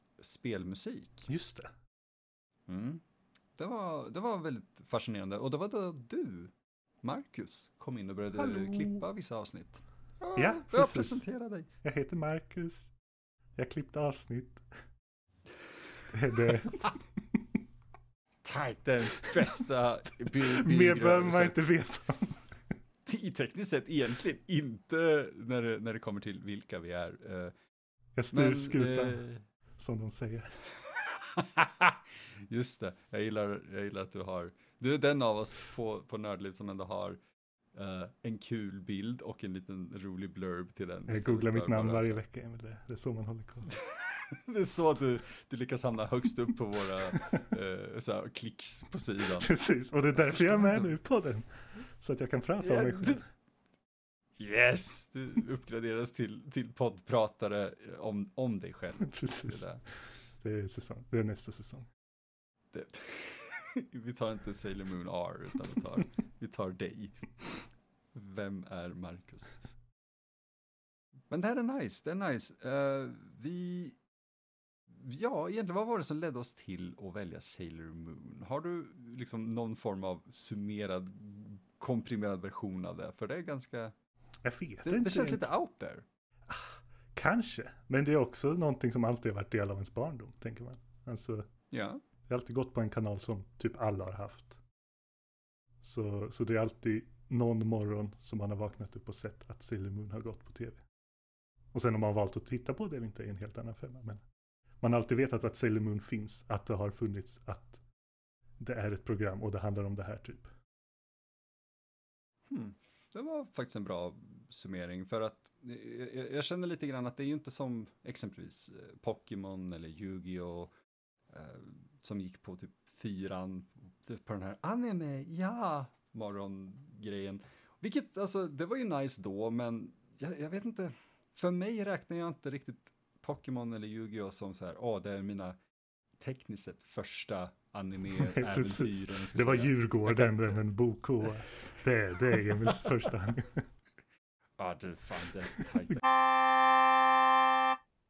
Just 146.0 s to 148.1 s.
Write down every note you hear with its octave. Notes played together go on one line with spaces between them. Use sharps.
C4 A5 C6 D6